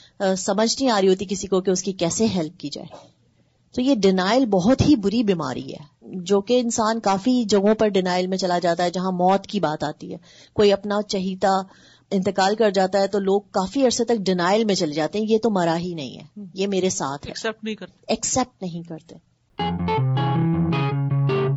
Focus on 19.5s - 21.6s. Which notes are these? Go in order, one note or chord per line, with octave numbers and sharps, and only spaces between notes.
F2 G#4
F2
A4
C3
E3 G#4
E3
F2
C#3 G#4
C#3
C#3
A3 G4